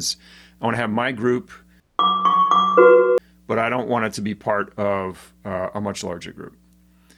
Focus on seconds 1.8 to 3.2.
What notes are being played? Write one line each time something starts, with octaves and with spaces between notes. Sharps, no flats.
D6
C#6
D6
F#4 B4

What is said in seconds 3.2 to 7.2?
but I don't want it to be part of uh, a much larger group.